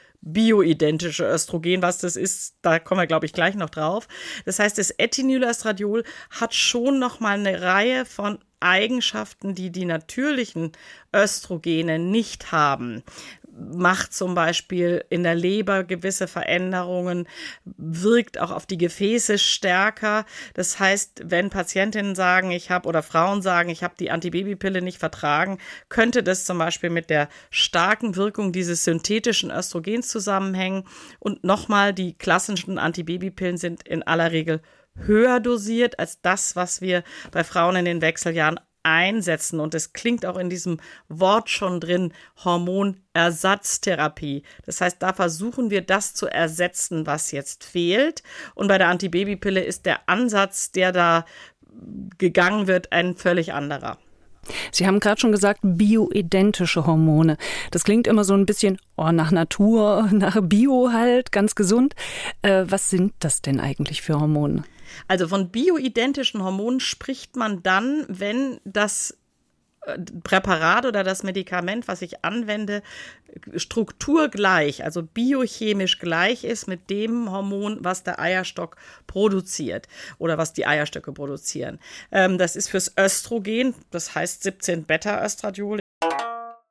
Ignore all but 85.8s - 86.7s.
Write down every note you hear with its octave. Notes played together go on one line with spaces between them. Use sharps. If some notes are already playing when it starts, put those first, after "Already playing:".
E3
C#3
A#3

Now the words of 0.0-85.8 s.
bioidentische Östrogen, was das ist, da kommen wir glaube ich gleich noch drauf. Das heißt, das Ethinylestradiol hat schon noch mal eine Reihe von Eigenschaften, die die natürlichen Östrogene nicht haben macht zum Beispiel in der Leber gewisse Veränderungen, wirkt auch auf die Gefäße stärker. Das heißt, wenn Patientinnen sagen, ich habe oder Frauen sagen, ich habe die Antibabypille nicht vertragen, könnte das zum Beispiel mit der starken Wirkung dieses synthetischen Östrogens zusammenhängen. Und nochmal, die klassischen Antibabypillen sind in aller Regel höher dosiert als das, was wir bei Frauen in den Wechseljahren einsetzen. Und es klingt auch in diesem Wort schon drin, Hormonersatztherapie. Das heißt, da versuchen wir das zu ersetzen, was jetzt fehlt. Und bei der Antibabypille ist der Ansatz, der da gegangen wird, ein völlig anderer. Sie haben gerade schon gesagt, bioidentische Hormone. Das klingt immer so ein bisschen oh, nach Natur, nach Bio halt, ganz gesund. Äh, was sind das denn eigentlich für Hormone? Also von bioidentischen Hormonen spricht man dann, wenn das Präparat oder das Medikament, was ich anwende, strukturgleich, also biochemisch gleich ist mit dem Hormon, was der Eierstock produziert oder was die Eierstöcke produzieren. Ähm, das ist fürs Östrogen, das heißt 17 Beta-Östradiol.